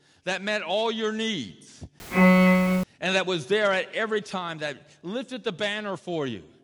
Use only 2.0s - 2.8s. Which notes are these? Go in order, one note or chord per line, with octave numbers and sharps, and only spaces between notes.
F#3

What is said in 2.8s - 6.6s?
and that was there at every time, that lifted the banner for you,